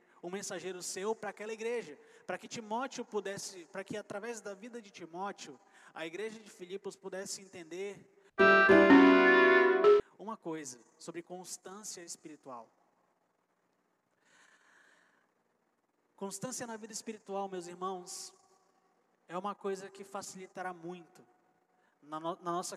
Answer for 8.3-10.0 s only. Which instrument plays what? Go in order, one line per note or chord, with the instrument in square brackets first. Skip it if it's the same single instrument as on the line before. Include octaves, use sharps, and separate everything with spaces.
[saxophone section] F2 E5 [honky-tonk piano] G3 [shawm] G4
[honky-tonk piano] G3 E4 [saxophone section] G#3 B3 D4 [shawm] F4
[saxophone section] B3 F#4 [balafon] C#4
[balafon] G#4